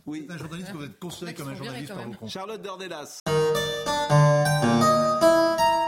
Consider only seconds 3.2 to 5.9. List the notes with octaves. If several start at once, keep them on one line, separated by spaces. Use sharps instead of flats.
D#3
D5
D4
D3
G5
A#2
D#5
E4
A#5